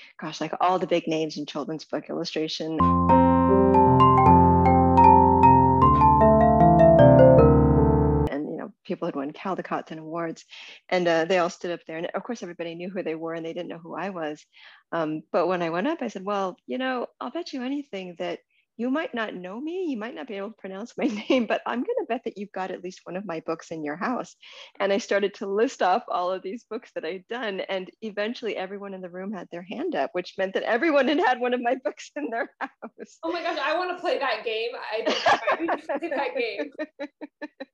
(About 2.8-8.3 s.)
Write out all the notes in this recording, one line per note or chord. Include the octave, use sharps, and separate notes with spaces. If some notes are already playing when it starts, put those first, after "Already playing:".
Already playing: F2 C6
C4 A#5
G3
A5
C3
C6
G5
F2 A5
C4 G5
A#5
G3 A5
C3 A#5
D2 C6
A5
A3 E5
F5
E3 F5
E5
C3 D5
C5
D2 A#4
A3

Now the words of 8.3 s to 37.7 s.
and you know people had won Caldecott's and awards, and uh, they all stood up there, and of course everybody knew who they were, and they didn't know who I was. Um, but when I went up, I said, well, you know, I'll bet you anything that you might not know me, you might not be able to pronounce my name, but I'm going to bet that you've got at least one of my books in your house. And I started to list off all of these books that I'd done. And eventually everyone in the room had their hand up, which meant that everyone had had one of my books in their house. Oh my gosh, I want to play that game. I don't play that game.